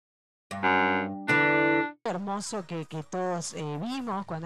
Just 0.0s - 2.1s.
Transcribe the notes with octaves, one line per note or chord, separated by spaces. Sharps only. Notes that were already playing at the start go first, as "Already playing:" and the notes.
G2
F#2
E2 D3 E3 D4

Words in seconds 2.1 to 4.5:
hermoso que, que todos eh, vimos cuando